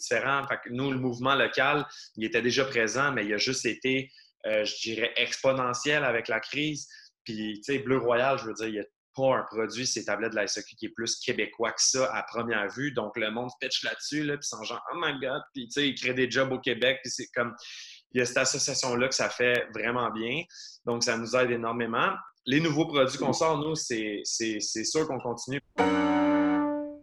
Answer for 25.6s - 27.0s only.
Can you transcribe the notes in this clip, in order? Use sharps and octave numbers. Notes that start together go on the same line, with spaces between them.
F#2 D4 A#4 F#5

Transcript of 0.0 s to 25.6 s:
différent. Fait que nous, le mouvement local, il était déjà présent, mais il a juste été, euh, je dirais, exponentiel avec la crise. Puis, tu sais, Bleu Royal, je veux dire, il y a pas un produit, ces tablettes de la SAQ qui est plus québécois que ça à première vue. Donc, le monde pitch là-dessus, là, puis sont genre, oh my god, puis tu sais, ils créent des jobs au Québec, puis c'est comme, il y a cette association-là que ça fait vraiment bien. Donc, ça nous aide énormément. Les nouveaux produits qu'on sort, nous, c'est sûr qu'on continue